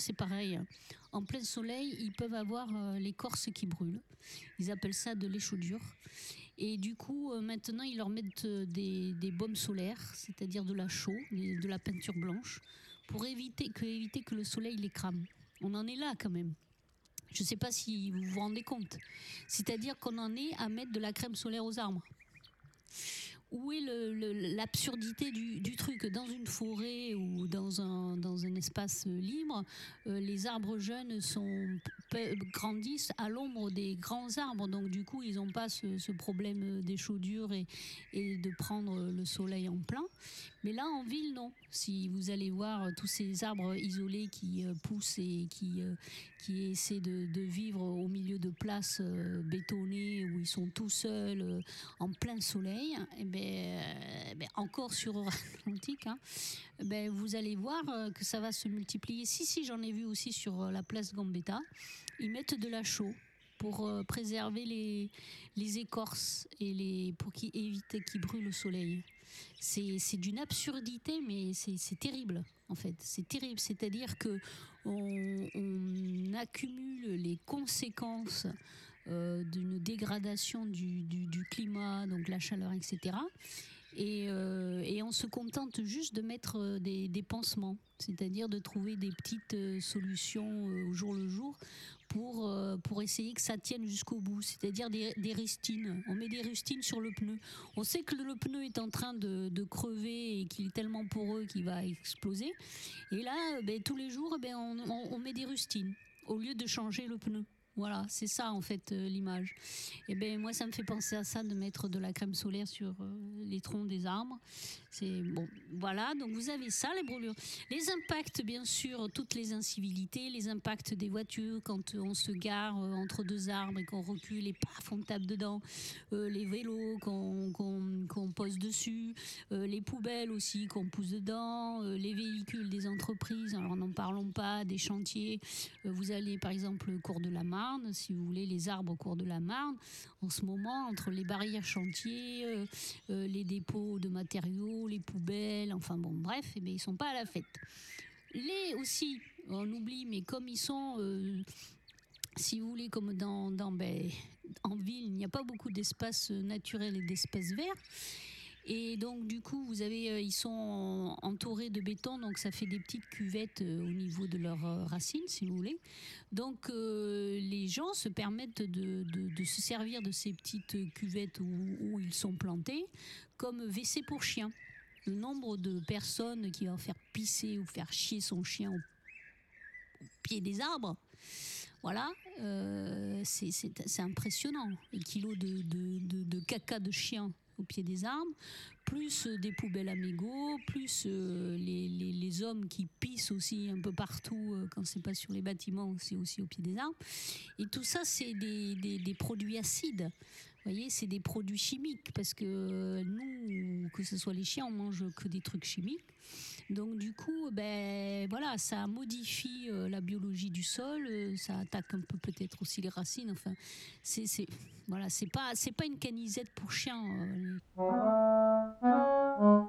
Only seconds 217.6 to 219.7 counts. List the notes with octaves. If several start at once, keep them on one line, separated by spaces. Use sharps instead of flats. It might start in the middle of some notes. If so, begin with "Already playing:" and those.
F#3
B3
A3
B3
C#4
G#3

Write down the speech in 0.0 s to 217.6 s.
c'est pareil. En plein soleil, ils peuvent avoir euh, l'écorce qui brûle. Ils appellent ça de l'échaudure. Et du coup, euh, maintenant, ils leur mettent des, des baumes solaires, c'est-à-dire de la chaux, de la peinture blanche, pour éviter que, éviter que le soleil les crame. On en est là quand même. Je ne sais pas si vous vous rendez compte. C'est-à-dire qu'on en est à mettre de la crème solaire aux arbres. Où est l'absurdité du, du truc? Dans une forêt ou dans un, espace libre, euh, les arbres jeunes grandissent à l'ombre des grands arbres. Donc du coup, ils n'ont pas ce, problème d'échaudure et, et de prendre le soleil en plein. Mais là, en ville, non. Si vous allez voir tous ces arbres isolés qui euh, poussent et qui, euh, qui essaient de, de vivre au milieu de places bétonnées où ils sont tout seuls en plein soleil, eh euh, encore sur Atlantique, hein, ben, vous allez voir euh, que ça va se multiplier. Si, si, j'en ai vu aussi sur euh, la place Gambetta. Ils mettent de la chaux pour préserver les, écorces et pour qu'ils évitent qu'ils brûlent au soleil. C'est d'une absurdité, mais c'est terrible, en fait. C'est terrible. C'est-à-dire que on, on accumule les conséquences euh, d'une dégradation du, climat, donc la chaleur, etc. Et, euh, et on se contente juste de mettre euh, des, pansements, c'est-à-dire de trouver des petites solutions au jour le jour pour, pour essayer que ça tienne jusqu'au bout, c'est-à-dire des, rustines. On met des rustines sur le pneu. On sait que le pneu est en train de, crever et qu'il est tellement poreux qu'il va exploser. Et là, ben, tous les jours, ben, on met des rustines au lieu de changer le pneu. Voilà, c'est ça en fait euh, l'image. Et ben moi ça me fait penser à ça de mettre de la crème solaire sur euh, les troncs des arbres. C'est bon, voilà. Donc vous avez ça les brûlures, les impacts bien sûr, toutes les incivilités, les impacts des voitures quand on se gare euh, entre deux arbres et qu'on recule et paf on tape dedans, Euh, les vélos qu'on pose dessus, euh, les poubelles aussi qu'on pousse dedans, euh, les véhicules des entreprises. Alors n'en parlons pas des chantiers. Euh, vous allez par exemple cours de la Marne, si vous voulez, les arbres au cours de la Marne. En ce moment, entre les barrières chantiers, euh, euh, les dépôts de matériaux, les poubelles, enfin bon, bref, eh ils sont pas à la fête. Les aussi, on oublie, mais comme ils sont, euh, si vous voulez, comme dans, dans ben, en ville, il n'y a pas beaucoup d'espaces naturels et d'espaces verts. Et donc du coup, vous avez, euh, ils sont entourés de béton, donc ça fait des petites cuvettes euh, au niveau de leurs euh, racines, si vous voulez. Donc les gens se permettent de, se servir de ces petites cuvettes où, ils sont plantés comme WC pour chiens. Le nombre de personnes qui vont faire pisser ou faire chier son chien au, pied des arbres, voilà, c'est- impressionnant. Les kilos de- de caca de chien au pied des arbres, plus euh, des poubelles à plus euh, les, hommes qui pissent aussi un peu partout euh, quand c'est pas sur les bâtiments, c'est aussi au pied des arbres. Et tout ça, c'est des produits acides. Vous voyez, c'est des produits chimiques parce que euh, nous, que ce soit les chiens, on mange que des trucs chimiques. Donc du coup, ben voilà, ça modifie euh, la biologie du sol, euh, ça attaque un peu peut-être aussi les racines. Enfin, c'est voilà, c'est pas c'est pas une canisette pour chiens les